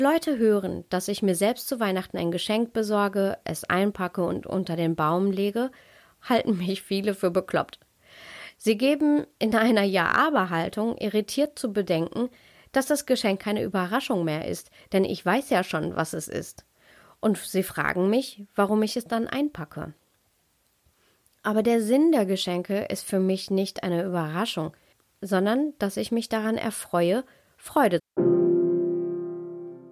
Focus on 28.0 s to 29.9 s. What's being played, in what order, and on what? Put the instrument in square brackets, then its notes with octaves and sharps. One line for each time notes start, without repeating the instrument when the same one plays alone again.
[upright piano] C3 E3 F3 G3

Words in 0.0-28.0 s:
Leute hören, dass ich mir selbst zu Weihnachten ein Geschenk besorge, es einpacke und unter den Baum lege, halten mich viele für bekloppt. Sie geben in einer Ja-Aber-Haltung irritiert zu bedenken, dass das Geschenk keine Überraschung mehr ist, denn ich weiß ja schon, was es ist. Und sie fragen mich, warum ich es dann einpacke. Aber der Sinn der Geschenke ist für mich nicht eine Überraschung, sondern dass ich mich daran erfreue, Freude